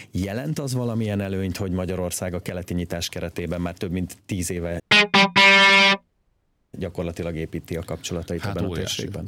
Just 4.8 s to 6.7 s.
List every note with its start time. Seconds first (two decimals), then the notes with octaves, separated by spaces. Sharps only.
4.92 G#3
5.15 G3
5.37 G3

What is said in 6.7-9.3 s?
gyakorlatilag építi a kapcsolatait hát ebben óriási, a térségben?